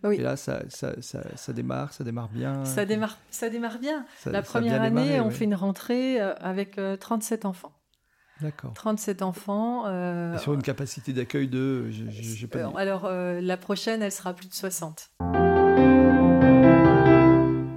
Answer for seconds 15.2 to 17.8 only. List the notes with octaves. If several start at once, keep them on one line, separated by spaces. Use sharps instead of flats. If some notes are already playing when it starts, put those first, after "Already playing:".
Already playing: F2
F3 G4
F2 G4
D3 C4
F2
C4
F3
C2 C4
E3 E4
C2 G4
C3 E4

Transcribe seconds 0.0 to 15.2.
Et là, ça, ça, ça, ça, démarre, ça démarre bien. Ça démarre, ça démarre bien. la première année, on fait une rentrée euh, avec 37 enfants. D'accord. 37 enfants. Euh, sur une capacité d'accueil de, pas Alors, la prochaine, elle sera plus de 60.